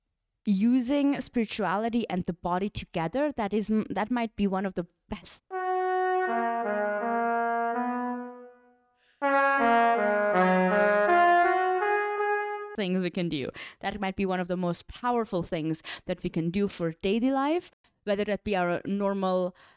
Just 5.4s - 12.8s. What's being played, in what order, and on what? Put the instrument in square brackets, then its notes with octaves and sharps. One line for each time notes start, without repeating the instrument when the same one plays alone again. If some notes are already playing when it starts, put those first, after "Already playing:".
[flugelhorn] F#4
A#3
G#3
A#3
B3
C#4
A#3
G#3
F#3
G#3
F4
F#4
G#4
G#4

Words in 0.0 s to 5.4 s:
using spirituality and the body together that is that might be one of the best